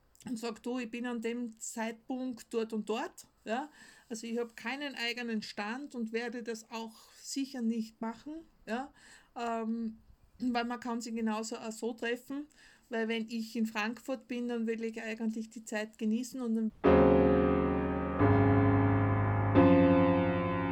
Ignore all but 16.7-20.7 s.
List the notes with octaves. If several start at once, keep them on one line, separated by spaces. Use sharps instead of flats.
D#2 C#3 F#3 C4
G#1 F#2 C#3
F#2 F3 C4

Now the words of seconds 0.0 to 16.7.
und sagt, du, ich bin an dem Zeitpunkt dort und dort. Ja. Also ich habe keinen eigenen Stand und werde das auch sicher nicht machen. Ja. Ähm, weil man kann sie genauso auch so treffen, weil wenn ich in Frankfurt bin, dann will ich eigentlich die Zeit genießen und dann